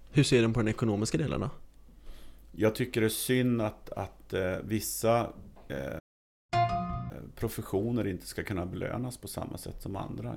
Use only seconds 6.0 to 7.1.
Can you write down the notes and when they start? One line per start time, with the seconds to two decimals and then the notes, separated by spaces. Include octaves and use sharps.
6.53 A#2 F4
6.69 F3 F#3 D#6
6.89 C#2 B2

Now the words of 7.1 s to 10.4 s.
professioner inte ska kunna belönas på samma sätt som andra.